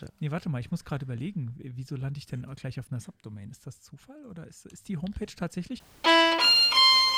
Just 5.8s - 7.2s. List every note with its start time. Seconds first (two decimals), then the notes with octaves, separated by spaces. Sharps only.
6.04 E4
6.40 F6
6.73 C6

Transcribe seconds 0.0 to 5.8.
Ja. Nee, warte mal, ich muss gerade überlegen, wieso lande ich denn gleich auf einer Subdomain? Ist das Zufall oder ist, ist die Homepage tatsächlich?